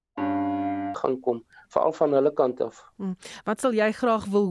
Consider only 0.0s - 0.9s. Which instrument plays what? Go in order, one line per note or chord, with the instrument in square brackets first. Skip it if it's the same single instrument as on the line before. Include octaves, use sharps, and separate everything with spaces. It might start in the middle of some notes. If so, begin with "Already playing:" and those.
[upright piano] G2 C#4 [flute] F5